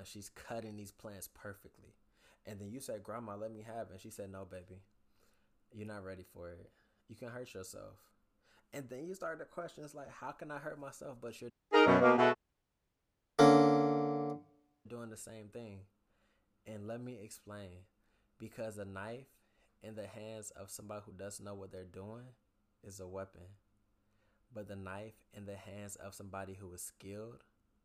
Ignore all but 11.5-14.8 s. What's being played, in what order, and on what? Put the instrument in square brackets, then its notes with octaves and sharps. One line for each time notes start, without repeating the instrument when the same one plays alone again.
[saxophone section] D#4 G#4 A#4
F#2 B2
B2 A#3
B2 G#3 E4 F#4 A4
[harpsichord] D3 A#3 C#4